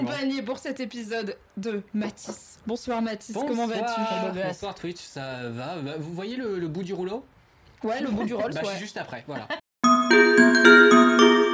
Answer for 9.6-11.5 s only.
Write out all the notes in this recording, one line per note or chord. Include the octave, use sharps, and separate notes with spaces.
B3 D#6
F4 G#4 G6
B3 G#6
G6
F4 G#4 F6
B3 D#6
F4 G#4 D6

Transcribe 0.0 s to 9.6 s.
accompagnée pour cet épisode de Mathis. Bonsoir Mathis, comment vas-tu Bonsoir. Bonsoir Twitch, ça va Bah, Vous voyez le, le bout du rouleau Ouais, le bout du Rolls, Bah, je ouais. suis juste après, voilà.